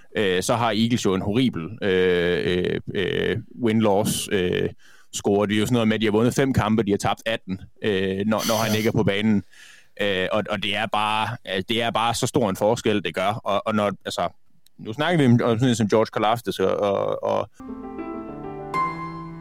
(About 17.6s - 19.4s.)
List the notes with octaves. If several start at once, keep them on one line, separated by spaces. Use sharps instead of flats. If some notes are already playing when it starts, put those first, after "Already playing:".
Already playing: C4 D6
A3
G4
E4
A3
D3
G4
D4
E3 C6